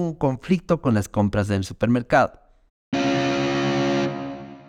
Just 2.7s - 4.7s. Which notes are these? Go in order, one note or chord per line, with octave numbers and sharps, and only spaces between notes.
C#4 F4